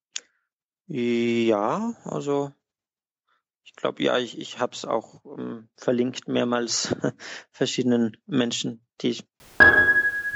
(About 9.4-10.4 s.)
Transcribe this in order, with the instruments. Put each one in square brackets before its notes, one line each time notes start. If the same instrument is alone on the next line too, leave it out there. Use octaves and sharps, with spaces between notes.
[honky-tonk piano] G#6